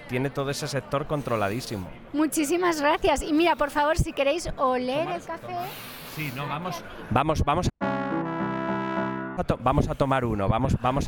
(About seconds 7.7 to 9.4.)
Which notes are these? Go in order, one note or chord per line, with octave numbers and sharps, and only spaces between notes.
C2 C#4
E3
E4
C2
C2
C2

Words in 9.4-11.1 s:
a, to- vamos a tomar uno, vamos, vamos